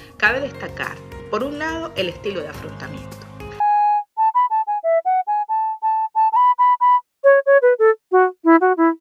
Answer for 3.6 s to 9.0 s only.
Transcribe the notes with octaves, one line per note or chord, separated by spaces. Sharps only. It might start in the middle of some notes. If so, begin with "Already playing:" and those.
Already playing: G#5
A5
B5
A5
G#5
E5
F#5
G#5
A5
A5
A5
A5
B5
B5
B5
C#5
C#5
B4
A4
F#4
E4
F#4
E4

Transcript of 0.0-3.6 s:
cabe destacar, por un lado, el estilo de afrontamiento.